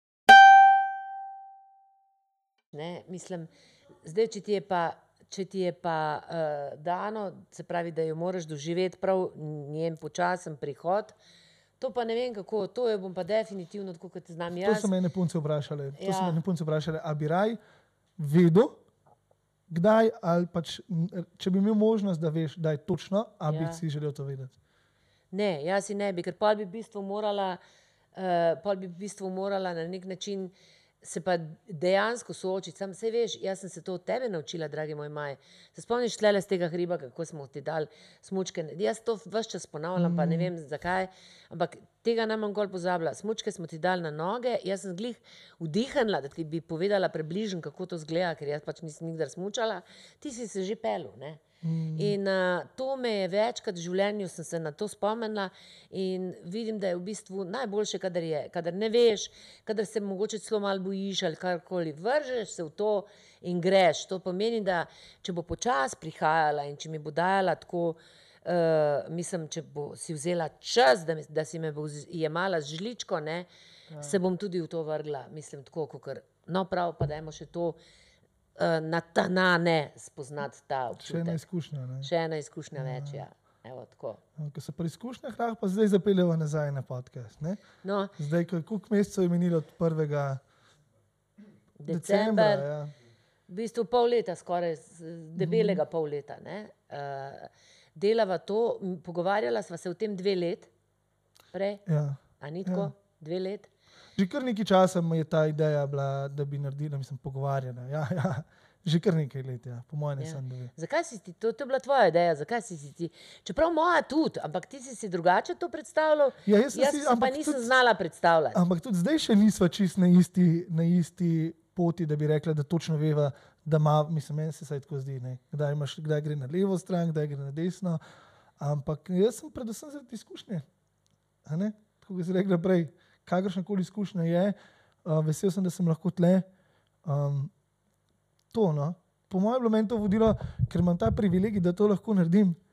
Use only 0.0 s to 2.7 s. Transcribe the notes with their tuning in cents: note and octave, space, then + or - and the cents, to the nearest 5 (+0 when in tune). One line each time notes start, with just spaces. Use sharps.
G5 -5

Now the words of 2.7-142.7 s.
Ne, mislim, zdaj, če ti je pa. Če ti je pa uh, dano, se pravi, da jo moraš doživeti prav njen počasen prihod, to pa ne vem kako, to jo bom pa definitivno, tako kot znam To jaz. so me ene punce vprašale. To Ja. so me ene punce vprašale, a bi raj vedel, kdaj, ali pač, če bi imel možnost, da veš, da je točno, a bi Ja. si želel to vedeti. Ne, jaz si ne bi, ker pa bi v bistvu morala, uh, pol bi v bistvu morala na nek način se pa dejansko soočiti. Sam se veš, jaz sem se to od tebe naučila, dragi moj maj. Se spomniš tle z tega hriba, kako smo ti dali smučke. Jaz to vse čas ponavljam, pa ne vem zakaj, ampak tega nam manj pozabila. Smučke smo ti dali na noge, jaz sem glih vdihnila, da ti bi povedala približno, kako to zgleda, ker jaz pač nisem nikdar smučala, ti si se že pelil. Ne? In uh, to me je večkrat v življenju, sem se na to spomnila in vidim, da je v bistvu najboljše, kadar, je, kadar ne veš, kadar se mogoče celo malo bojiš ali karkoli. Vržeš se v to in greš. To pomeni, da če bo počasi prihajala in če mi bo dajala tako. Uh, mislim, če bo si vzela čas, da, mi, da si me bo jemala z žličko, ne, ja. se bom tudi v to vrgla. Mislim, tako kot. No, prav, pa dajmo še to na ta na ne spoznati ta Še ena občutek. izkušnja. Ne? Še ena izkušnja več. Ja. Evo, tako. Ko se pri izkušnjah lahko pa zdaj zapeljemo nazaj na podcast. Ne? no, Zdaj, ko- koliko mesecev je minilo od 1. decembra? december, Ja. v bistvu pol leta, skoraj debelega pol leta. ne. Uh, delava to, pogovarjala sva se o tem dve let, prej, Ja. a ni tako, dve let. Že kar nekaj časa mi je ta ideja bila, da bi naredila, mislim, pogovarjala. Ja, ja. Že kar nekaj let, ja. po mojem, Ja. sem dve. Zakaj si ti, to, to je bila tvoja ideja, zakaj si si ti, čeprav moja tudi, ampak ti si si drugače to predstavljal, Ja, jaz sem jaz si- si, pa nisem tudi- znala predstavljati. Ampak tudi zdaj še nismo čist na isti, na isti poti, da bi rekla, da točno veva, da ima, mislim, meni se vsaj tako zdi, ne? kdaj, imaš, kdaj gre na levo stran, kdaj gre na desno. Ampak jaz sem predvsem zaradi izkušnje. Tako kot si rekla prej, kakršna koli izkušnja je, uh, vesel sem, da sem lahko tle. Um, to, no. Po mojem je bilo meni to vodilo, ker imam ta privilegij, da to lahko naredim.